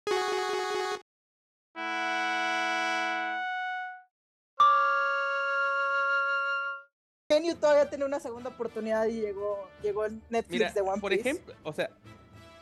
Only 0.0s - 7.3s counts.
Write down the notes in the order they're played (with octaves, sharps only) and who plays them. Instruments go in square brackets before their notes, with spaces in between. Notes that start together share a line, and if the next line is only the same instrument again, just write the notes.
[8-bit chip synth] F#4 G#4
[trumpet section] A3 E4 [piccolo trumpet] F#5
[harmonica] C#5 F6 [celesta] D6